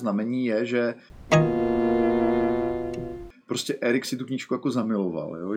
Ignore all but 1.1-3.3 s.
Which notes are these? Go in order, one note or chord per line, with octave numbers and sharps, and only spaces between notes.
B2 D#3 A#3 F4 D#5 G#5